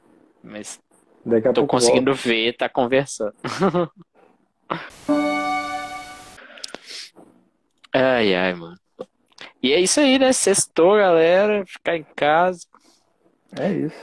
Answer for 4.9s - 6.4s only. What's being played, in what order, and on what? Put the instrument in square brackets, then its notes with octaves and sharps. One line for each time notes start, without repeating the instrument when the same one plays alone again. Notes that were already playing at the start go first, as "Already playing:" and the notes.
[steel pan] D4 [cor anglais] D5 [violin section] F#5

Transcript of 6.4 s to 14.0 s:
ai, ai, mano. E é isso aí, né? Sextou, galera. Ficar em casa. É isso.